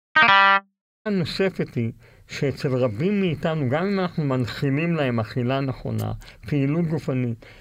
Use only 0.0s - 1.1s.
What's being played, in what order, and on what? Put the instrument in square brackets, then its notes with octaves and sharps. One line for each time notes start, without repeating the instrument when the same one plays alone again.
[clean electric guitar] D#4
A#3
G3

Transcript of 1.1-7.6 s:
הנוספת היא שאצל רבים מאיתנו, גם אם אנחנו מנחילים להם אכילה נכונה, פעילות גופנית,